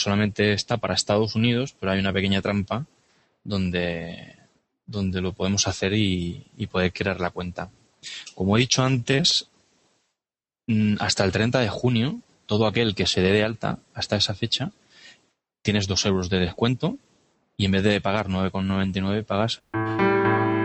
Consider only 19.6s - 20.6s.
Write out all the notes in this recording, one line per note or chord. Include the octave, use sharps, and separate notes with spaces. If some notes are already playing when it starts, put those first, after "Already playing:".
A2
G3
A2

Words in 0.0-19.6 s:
solamente está para Estados Unidos, pero hay una pequeña trampa donde, donde lo podemos hacer y, y poder crear la cuenta. Como he dicho antes, mm, hasta el 30 de junio, todo aquel que se dé de alta hasta esa fecha, tienes 2 euros de descuento y en vez de pagar 9,99 pagas